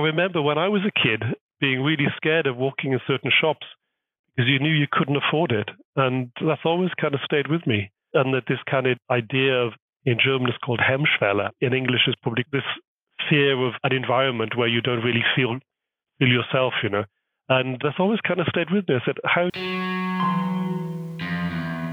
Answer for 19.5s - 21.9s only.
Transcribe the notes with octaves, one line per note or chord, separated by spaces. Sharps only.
F#3
E3 C6
F2
E2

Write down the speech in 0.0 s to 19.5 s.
remember when I was a kid being really scared of walking in certain shops because you knew you couldn't afford it. And that's always kind of stayed with me. And that this kind of idea of, in German, is called Hemmschwelle. In English, is probably this fear of an environment where you don't really feel, feel yourself, you know. And that's always kind of stayed with me. I said, how